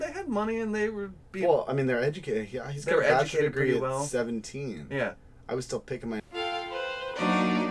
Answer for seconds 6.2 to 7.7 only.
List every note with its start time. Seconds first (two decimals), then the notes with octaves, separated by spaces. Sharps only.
6.32 F4 A4 F5 G5
6.69 B4 C5
7.16 F#3 A#3 D4 D#4 F#4 D5